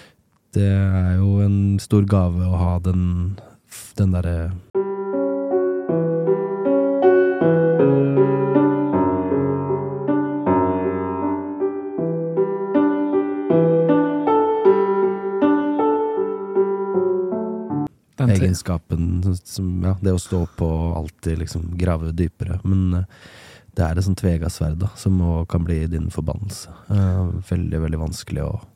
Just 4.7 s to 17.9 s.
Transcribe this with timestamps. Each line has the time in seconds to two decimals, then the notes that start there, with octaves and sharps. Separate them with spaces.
4.75 G3
5.13 C#4
5.51 F#4
5.89 E3
6.27 G3
6.65 C#4
7.02 F#4
7.41 E3
7.79 C#3
8.17 G3
8.55 D4
8.93 F#2
9.31 C#3
9.69 G3
10.08 D4
10.46 F#2
10.84 G3
11.22 D4
11.60 G4
11.98 E3
12.37 G3
12.74 D4
13.13 G4
13.50 E3
13.89 D4
14.27 A4
14.65 G3
15.02 G3
15.42 D4
15.79 A4
16.17 G3
16.55 G3
16.94 F#3
17.32 A3
17.70 D3